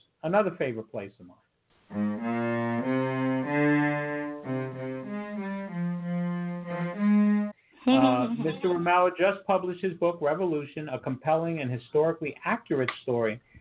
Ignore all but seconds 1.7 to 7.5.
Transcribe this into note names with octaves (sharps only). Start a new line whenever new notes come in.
G#2
A#2
C3
D3
C3
C3
G#3
G3
F3
F3
F3
G#3